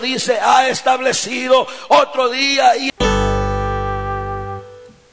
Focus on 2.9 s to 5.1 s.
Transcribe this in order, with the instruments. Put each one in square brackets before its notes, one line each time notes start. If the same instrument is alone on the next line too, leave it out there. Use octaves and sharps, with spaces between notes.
[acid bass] G1 [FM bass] G2 [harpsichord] B3 A4 [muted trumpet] G4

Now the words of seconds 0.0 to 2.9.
dice, ha establecido otro día y